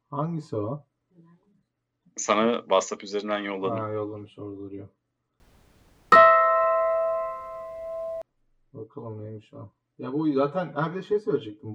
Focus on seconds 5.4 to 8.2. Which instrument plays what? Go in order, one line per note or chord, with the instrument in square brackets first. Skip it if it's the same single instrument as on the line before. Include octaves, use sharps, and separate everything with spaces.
[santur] C5 E5 [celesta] D#6 E6 A#6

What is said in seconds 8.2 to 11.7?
Bakalım neymiş o. Ya bu zaten ha bir de şey söyleyecektim.